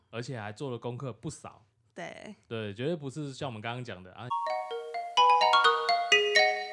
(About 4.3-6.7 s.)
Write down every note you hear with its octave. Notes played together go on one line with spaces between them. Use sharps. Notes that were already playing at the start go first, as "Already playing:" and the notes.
Already playing: A#5 C#6
D#5 F#5
A#4
F5
B4 G#5 B5
G#5
D#5 F#5 A#5
C#6 F6
A#4 D#6 F#6
F5
G#4 B6 D#7
D#5 F#5 A#6 C#7